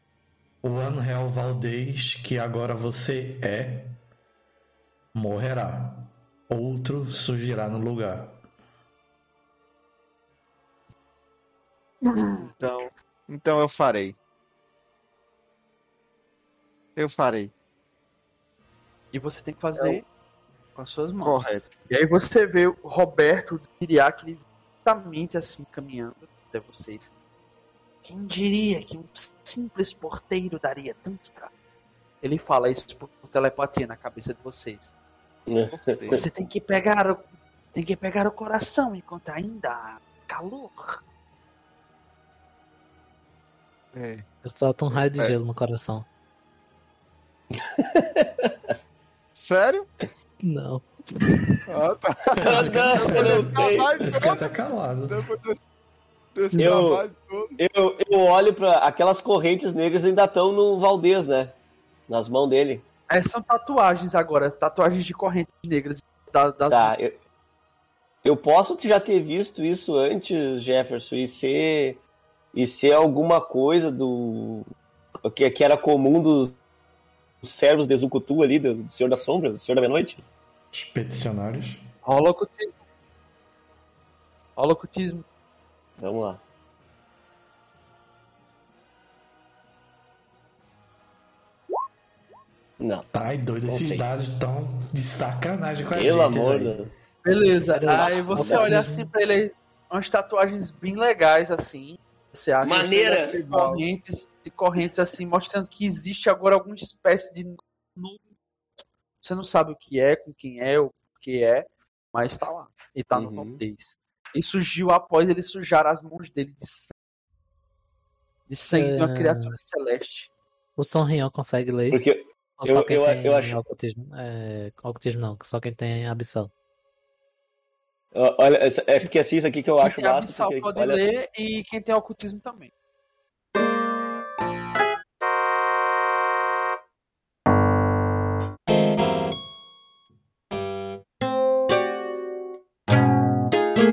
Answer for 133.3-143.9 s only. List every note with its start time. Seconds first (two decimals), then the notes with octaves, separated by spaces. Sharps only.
133.55 G#3 A#3 C5 D5
134.38 A#1 A5
134.75 G#4 E5 F#6 G#6
135.21 F#4 A#4 C5 D#5
137.46 G1
138.68 D#3 F3 G#3 A3 C4
138.97 E2 G2 F#3 A#3 C4 E4
139.32 C#6
140.51 G2 G3
141.21 C4
141.69 F#4 G4 D5
142.88 G#2 B2 C#4
143.52 D#4 F4 G#4
143.76 A3 A#3 G#4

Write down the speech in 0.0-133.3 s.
o Anhel Valdez, que agora você é, morrerá. Outro surgirá no lugar. Então, então eu farei. Eu farei. E você tem que fazer com as suas mãos. Correto. E aí você vê o Roberto Iriac ele lentamente assim caminhando até vocês. Quem diria que um simples porteiro daria tanto trabalho? Ele fala isso por telepatia na cabeça de vocês. Você tem que pegar o, tem que pegar o coração enquanto ainda há calor. É. Eu solto um raio de É. gelo no coração. Sério? Não. Ah, tá. não, não até calado. Eu- trabalho todo. Eu, eu olho pra. Aquelas correntes negras ainda estão no Valdez, né? Nas mãos dele. É, são tatuagens agora, tatuagens de correntes negras da, das Tá, eu, eu posso já ter visto isso antes, Jefferson, e ser. E ser alguma coisa do. Que, que era comum dos servos de Zucutu ali, do, do Senhor das Sombras, do Senhor da Meia-Noite. Expedicionários. Rola ocultismo. Rola ocultismo. Vamos lá. Não. Tá, e doido, Não esses sei. dados estão de sacanagem com a Pelo gente. amor de. Deus. Beleza. Aí você olha assim pra ele, umas tatuagens bem legais assim. Você acha Maneira. que correntes, de correntes assim, mostrando que existe agora alguma espécie de novo. Você não sabe o que é, com quem é, o que é, mas tá lá. E tá no Uhum. Valdez. E surgiu após ele sujar as mãos dele de sangue. De sangue de uma É. criatura celeste. O Sonrião consegue ler isso? Porque eu- só quem eu- tem eu acho- ocultismo? É, ocultismo não, só quem tem abissal. Olha, é porque assim, isso aqui que eu Quem acho tem massa. abissal porque, pode olha, ler e quem tem ocultismo também.